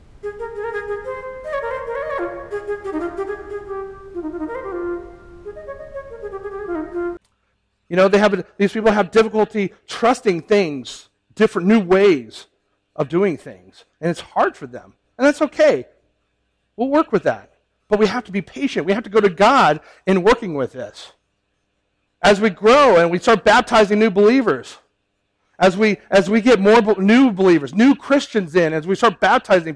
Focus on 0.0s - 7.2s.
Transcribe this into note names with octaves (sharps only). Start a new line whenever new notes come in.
G#4
A#4
G#4
A#4
G#4
G#4
C5
D#5
C#5
A#4
C5
A#4
C#5
D#5
C#5
F4
G#4
G#4
G4
D#4
F4
G4
G#4
G#4
G4
F4
D#4
F4
D#4
A#4
C5
G4
F4
G#4
D#5
C#5
D#5
C#5
A#4
G#4
G4
G#4
G4
G#4
F4
D#4
F4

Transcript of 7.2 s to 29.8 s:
You know, they have these people have difficulty trusting things, different new ways of doing things, and it's hard for them. And that's okay. We'll work with that. But we have to be patient. We have to go to God in working with this. As we grow and we start baptizing new believers, as we, as we get more new believers, new Christians in, as we start baptizing